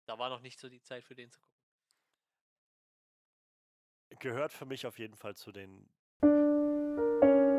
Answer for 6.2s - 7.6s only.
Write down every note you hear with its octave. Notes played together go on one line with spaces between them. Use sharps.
D4 D5
A#4
C#4 C#5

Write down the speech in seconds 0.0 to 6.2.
Da war noch nicht so die Zeit für den zu gucken. Gehört für mich auf jeden Fall zu den